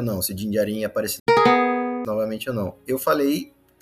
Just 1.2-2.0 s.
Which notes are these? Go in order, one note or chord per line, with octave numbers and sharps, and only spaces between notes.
A#4
G#4
B3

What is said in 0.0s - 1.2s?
não, se Din Djarin ia aparecer